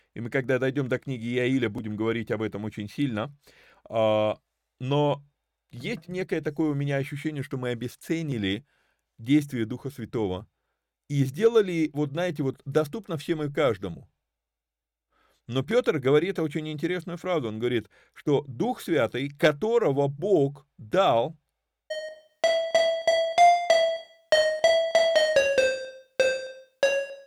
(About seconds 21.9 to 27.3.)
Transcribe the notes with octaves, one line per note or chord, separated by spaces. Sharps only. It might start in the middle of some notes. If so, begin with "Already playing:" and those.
Already playing: D#5
E5
E5
E5
F5
E5
D#5
E5
E5
D#5
C#5
C5
C5
C#5